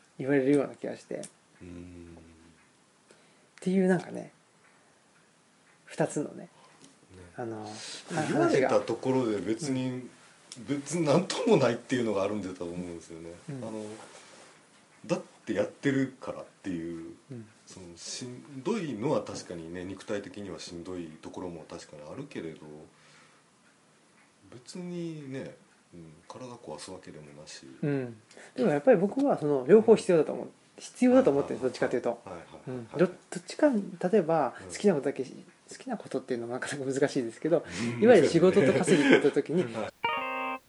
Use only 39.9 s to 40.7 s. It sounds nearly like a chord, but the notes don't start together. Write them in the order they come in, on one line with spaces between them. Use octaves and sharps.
A#4 D#5 C#5 C4 C5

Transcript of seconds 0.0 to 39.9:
言われるような気がして。っうん。ていうなんかね 2つのねね。あの言われたところで別に、別に何ともないっていうのがあるんだと思うんですよね、うん。あのだってやってるからっていううん。そのしんどいのは確かにね肉体的にはしんどいところも確かにあるけれど別にね、うん、体壊すわけでもなし、うん、でもやっぱり僕はその両方必要だと思う。必要だと思ってるどっちかというと、どどっちか例えばうん。好きなことだけ好きなことっていうのはなかなか難しいですけどうん。いわゆる仕事と稼ぎって言った時にはい。